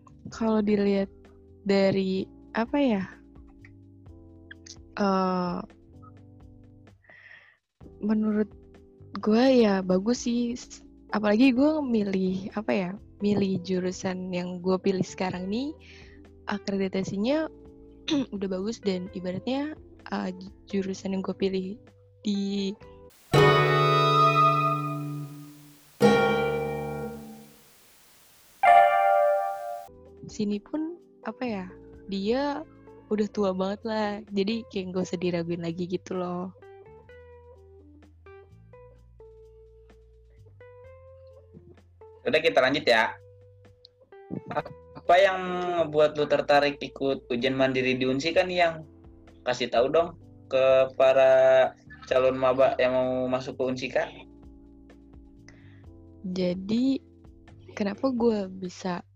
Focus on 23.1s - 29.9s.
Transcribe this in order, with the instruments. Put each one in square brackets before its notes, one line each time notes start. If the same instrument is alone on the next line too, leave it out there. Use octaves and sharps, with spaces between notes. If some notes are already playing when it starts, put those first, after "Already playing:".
[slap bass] D3 [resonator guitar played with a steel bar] F#4 G#4 B4 [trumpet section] E5 D#6
[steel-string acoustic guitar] D2 A#4 E5 G5
[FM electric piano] D5 F5 G5